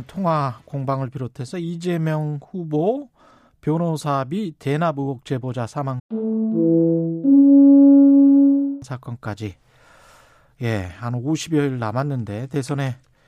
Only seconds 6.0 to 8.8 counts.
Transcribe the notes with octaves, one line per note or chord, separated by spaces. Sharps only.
A3
E3
C#4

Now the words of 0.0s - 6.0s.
통화 공방을 비롯해서 이재명 후보 변호사비 대납 의혹 제보자 사망